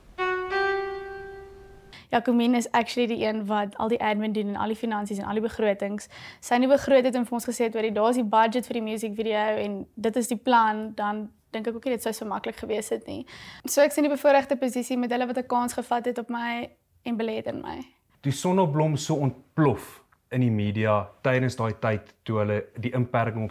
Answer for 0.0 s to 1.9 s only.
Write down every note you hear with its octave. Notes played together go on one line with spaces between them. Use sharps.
F#4
G4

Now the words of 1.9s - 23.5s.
Jacomine is actually die een wat al die admin doen en al die finansies en al die begrotings. Sy het nie begroot het en vir ons gesê het oor die daar's die budget vir die music video en dit is die plan, dan dink ek ook nie dit sou so maklik gewees het nie. So ek sien die bevoordeelde posisie met hulle wat 'n kans gevat het op my en belê het in my. Die sonneblom so ontplof in die media tydens daai tyd toe hulle die inperking op